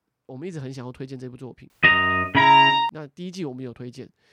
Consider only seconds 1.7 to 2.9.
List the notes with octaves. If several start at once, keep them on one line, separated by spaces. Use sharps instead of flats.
F#2 D#5 A#5
C#3 E4 A#5